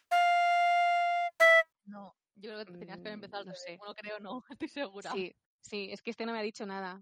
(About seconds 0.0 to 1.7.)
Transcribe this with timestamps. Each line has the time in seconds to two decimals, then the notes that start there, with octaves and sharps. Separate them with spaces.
0.11 F5
1.40 E5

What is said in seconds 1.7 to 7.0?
No, yo creo que tenías que haber Mm, empezado no sé. Bueno, creo no, estoy segura. Sí, sí, es que este no me ha dicho nada.